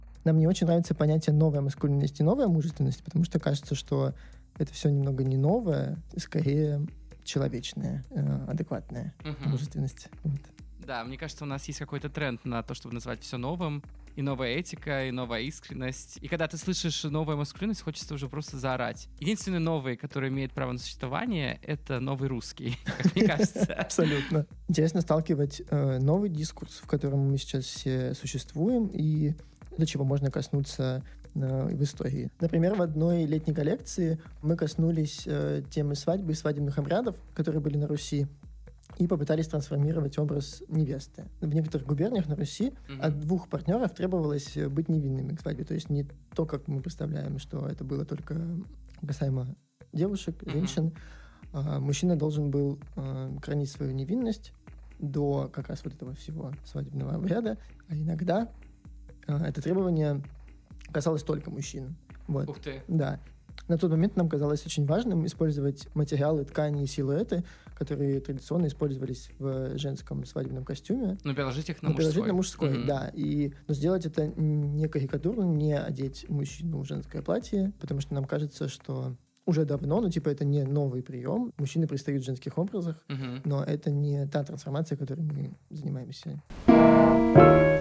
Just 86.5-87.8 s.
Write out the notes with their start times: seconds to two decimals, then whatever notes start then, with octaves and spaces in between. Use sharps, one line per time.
86.68 C3 E3 G#3 A#3 E4
87.36 D#2 F4 C#5 E6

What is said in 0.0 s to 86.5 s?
Нам не очень нравится понятие новая маскулинность и новая мужественность, потому что кажется, что это все немного не новое, скорее человечное, э, адекватная угу. мужественность. Вот. Да, мне кажется, у нас есть какой-то тренд на то, чтобы называть все новым, и новая этика, и новая искренность. И когда ты слышишь новая маскулинность, хочется уже просто заорать. Единственный новый, который имеет право на существование, это новый русский, как мне кажется. Абсолютно. Интересно сталкивать э, новый дискурс, в котором мы сейчас все существуем, и до чего можно коснуться в истории. Например, в одной летней коллекции мы коснулись э, темы свадьбы и свадебных обрядов, которые были на Руси и попытались трансформировать образ невесты. В некоторых губерниях на Руси mm-hmm. от двух партнеров требовалось быть невинными к свадьбе. То есть не то, как мы представляем, что это было только касаемо девушек, женщин. Mm-hmm. А, мужчина должен был а, хранить свою невинность до как раз вот этого всего свадебного обряда. А иногда а, это требование касалось только мужчин. Вот. Ух ты. Да. На тот момент нам казалось очень важным использовать материалы, ткани и силуэты, которые традиционно использовались в женском свадебном костюме. Но переложить их на но мужской. Переложить на мужской, mm-hmm. да. И, но сделать это не карикатурно, не одеть мужчину в женское платье, потому что нам кажется, что уже давно, ну, типа, это не новый прием. Мужчины предстают в женских образах, uh-huh. но это не та трансформация, которой мы занимаемся.